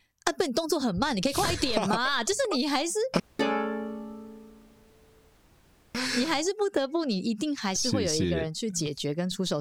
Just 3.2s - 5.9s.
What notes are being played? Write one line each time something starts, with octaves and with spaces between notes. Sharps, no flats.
A3 C#4 G#4 A4 D5 G#5